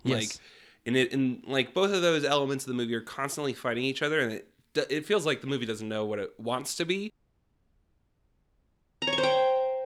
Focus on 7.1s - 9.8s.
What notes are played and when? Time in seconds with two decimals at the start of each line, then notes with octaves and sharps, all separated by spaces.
9.02 A#5
9.07 C#5
9.13 C#6
9.18 C5
9.23 G5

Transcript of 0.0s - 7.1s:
Yes. Like, and it and like both of those elements of the movie are constantly fighting each other, and it it feels like the movie doesn't know what it wants to be.